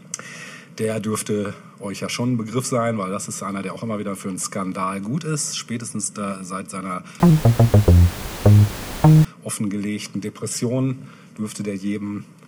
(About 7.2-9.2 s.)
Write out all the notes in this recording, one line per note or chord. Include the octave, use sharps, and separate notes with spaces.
F3
D#3
A#2
A#2
G#2
F2
G#2
D#3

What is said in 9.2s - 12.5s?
offengelegten Depression dürfte der jedem